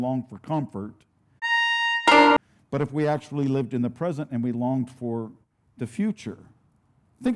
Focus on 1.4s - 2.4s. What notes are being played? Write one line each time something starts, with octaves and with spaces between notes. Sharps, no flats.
A#5
D4 A#4 C6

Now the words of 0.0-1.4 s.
long for comfort,